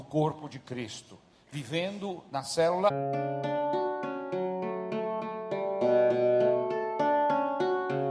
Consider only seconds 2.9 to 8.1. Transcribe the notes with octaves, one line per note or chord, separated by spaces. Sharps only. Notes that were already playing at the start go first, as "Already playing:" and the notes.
Already playing: C#3
D4
D4
F#4
C#4
F#3
A3
A3
A3
G3
B2
B2
A3
A4
D4
C#4
F#4
C#3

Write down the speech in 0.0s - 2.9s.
Corpo de Cristo, vivendo na célula